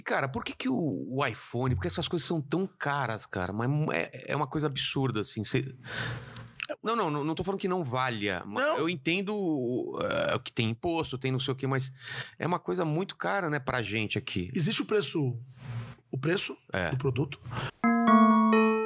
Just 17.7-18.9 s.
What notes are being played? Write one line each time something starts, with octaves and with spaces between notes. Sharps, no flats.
A#3
A3 C#6
A3
A4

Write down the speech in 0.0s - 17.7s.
cara, por que, que o, o iPhone, porque essas coisas são tão caras, cara? Mas é, é uma coisa absurda, assim. Você- Não, não, não, não tô falando que não valha. Não. Eu entendo uh, que tem imposto, tem não sei o quê, mas é uma coisa muito cara, né, pra gente aqui. Existe o preço, o preço É. do produto,